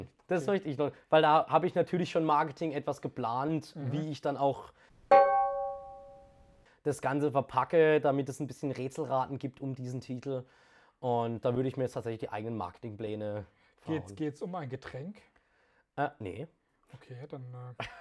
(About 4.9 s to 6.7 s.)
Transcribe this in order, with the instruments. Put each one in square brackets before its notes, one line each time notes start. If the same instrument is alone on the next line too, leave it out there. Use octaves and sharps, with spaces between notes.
[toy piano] C#5 G5 C#6